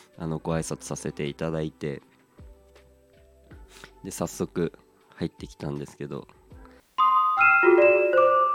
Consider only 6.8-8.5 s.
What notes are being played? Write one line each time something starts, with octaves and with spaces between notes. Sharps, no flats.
C6 D#6
G5 E6 F6 C7 D#7 E7
F4 F#4 G#4
D5 E7
C5 D6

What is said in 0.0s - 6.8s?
あのご挨拶させていただいて。で早速入ってきたんですけど。